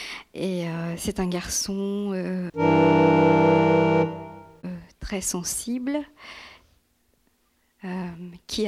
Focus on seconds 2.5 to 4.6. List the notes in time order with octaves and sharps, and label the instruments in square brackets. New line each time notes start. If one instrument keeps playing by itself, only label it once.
[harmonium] G2 E3 D4 A#4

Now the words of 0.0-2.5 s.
et euh, c'est un garçon